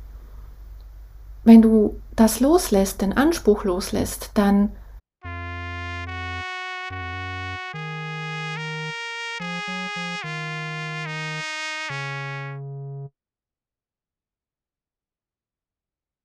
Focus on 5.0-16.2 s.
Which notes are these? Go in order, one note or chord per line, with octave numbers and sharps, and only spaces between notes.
F2 F4
F#4
F#2 F#4
F2
F#2
D#3 G#4
A#4
F3 G#4
F#3
F3
D#3 F4
D#4
C#3 C#4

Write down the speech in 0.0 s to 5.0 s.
Wenn du das loslässt, den Anspruch loslässt, dann